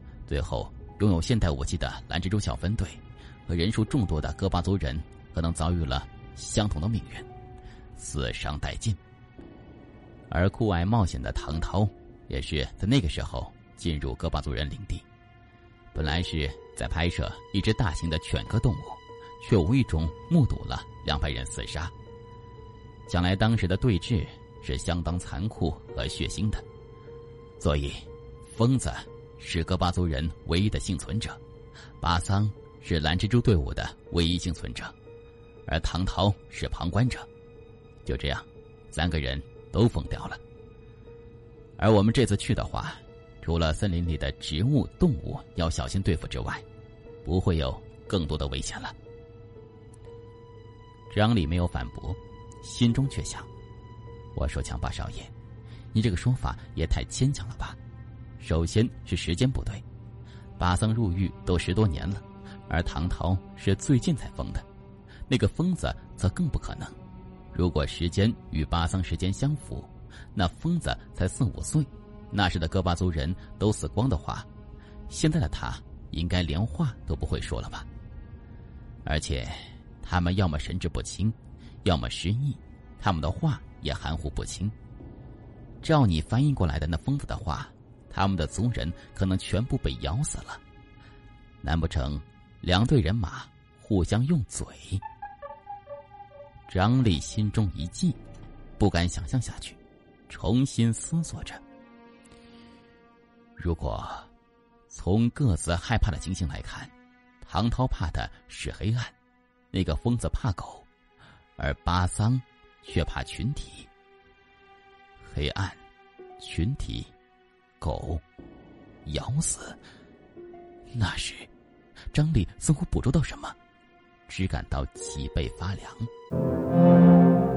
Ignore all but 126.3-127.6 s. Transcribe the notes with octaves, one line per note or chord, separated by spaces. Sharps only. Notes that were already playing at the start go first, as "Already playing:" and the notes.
Already playing: F1 E2 C3
C2 C3 F3
C2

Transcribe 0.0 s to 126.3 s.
最后拥有现代武器的蓝蜘蛛小分队和人数众多的戈巴族人可能遭遇了相同的命运，死伤殆尽。而酷爱冒险的唐涛也是在那个时候进入戈巴族人领地，本来是在拍摄一只大型的犬科动物，却无意中目睹了两百人厮杀，想来当时的对峙。是相当残酷和血腥的，所以，疯子是戈巴族人唯一的幸存者，巴桑是蓝蜘蛛队伍的唯一幸存者，而唐涛是旁观者。就这样，三个人都疯掉了。而我们这次去的话，除了森林里的植物、动物要小心对付之外，不会有更多的危险了。张力没有反驳，心中却想。我说：“强巴少爷，你这个说法也太牵强了吧？首先是时间不对，巴桑入狱都十多年了，而唐涛是最近才疯的，那个疯子则更不可能。如果时间与巴桑时间相符，那疯子才四五岁，那时的戈巴族人都死光的话，现在的他应该连话都不会说了吧？而且，他们要么神志不清，要么失忆，他们的话。”也含糊不清。照你翻译过来的那疯子的话，他们的族人可能全部被咬死了。难不成两队人马互相用嘴？张力心中一悸，不敢想象下去，重新思索着：如果从各自害怕的情形来看，唐涛怕的是黑暗，那个疯子怕狗，而巴桑。却怕群体、黑暗、群体、狗咬死。那时，张力似乎捕捉到什么，只感到脊背发凉，